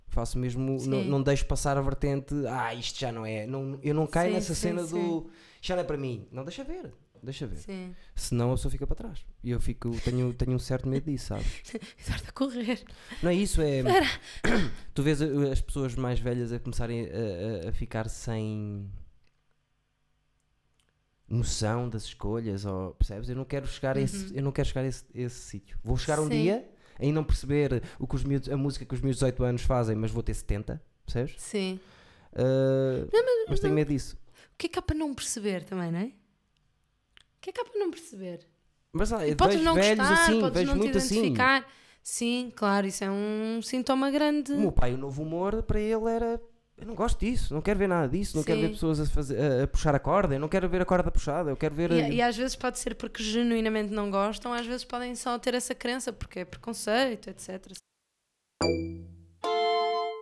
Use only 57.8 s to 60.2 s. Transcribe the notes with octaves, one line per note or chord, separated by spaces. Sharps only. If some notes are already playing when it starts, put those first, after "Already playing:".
F2 E3 D7
F4 A4 C6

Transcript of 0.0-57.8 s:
Faço mesmo. Não, não deixo passar a vertente. Ah, isto já não é. Não, eu não caio Sim, nessa sim, cena sim. do. Já não é para mim. Não, deixa ver. Deixa ver. Sim. Senão a pessoa fica para trás. E eu fico, tenho, tenho um certo medo disso, sabes? Eduardo a correr. Não é isso, é. Tu vês as pessoas mais velhas a começarem a, a- a ficar sem noção das escolhas, ou, percebes? Eu não quero chegar a esse, eu não quero chegar a esse, esse sítio. Vou chegar um Uhum. Sim. dia em não perceber o que os miúdos, a música que os meus 18 anos fazem, mas vou ter 70, percebes? Sim. Uh, mas tenho medo disso. O que é que há para não perceber também, não é? O que é que há para não perceber? Mas ah, Podes não velhos gostar, assim, podes não te muito assim. identificar. Sim, claro, isso é um sintoma grande. O meu pai, o novo humor, para ele era. Eu não gosto disso, não quero ver nada disso, não quero Sim. ver pessoas a, fazer, a, a puxar a corda, eu não quero ver a corda puxada, eu quero ver. a- E, e às vezes pode ser porque genuinamente não gostam, às vezes podem só ter essa crença porque é preconceito, etc.